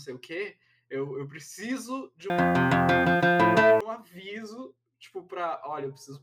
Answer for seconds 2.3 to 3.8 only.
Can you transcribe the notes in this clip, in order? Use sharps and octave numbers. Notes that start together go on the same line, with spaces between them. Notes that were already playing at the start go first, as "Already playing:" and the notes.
Already playing: F3
F2
C3
F2
F3
F3
F3
A2
A2 A3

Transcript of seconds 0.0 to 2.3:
sei o quê, eu, eu preciso de